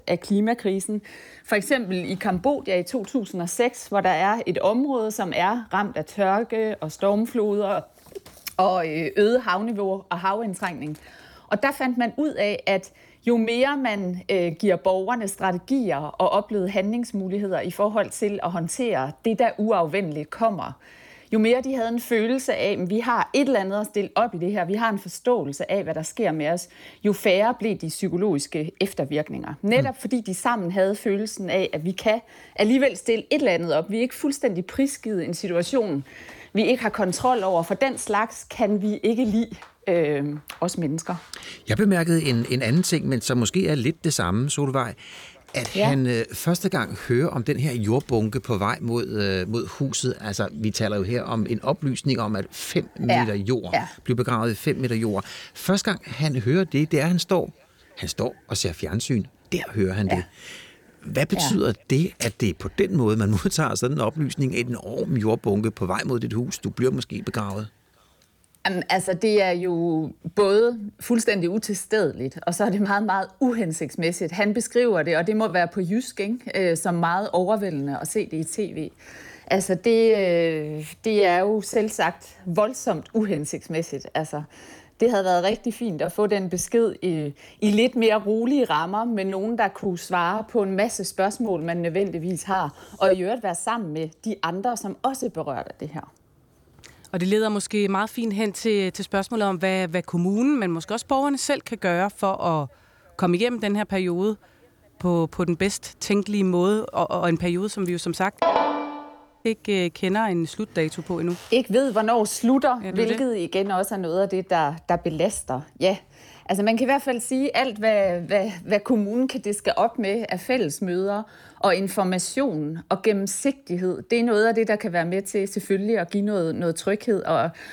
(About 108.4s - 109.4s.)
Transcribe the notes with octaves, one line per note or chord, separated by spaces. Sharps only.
E4
G#3
D4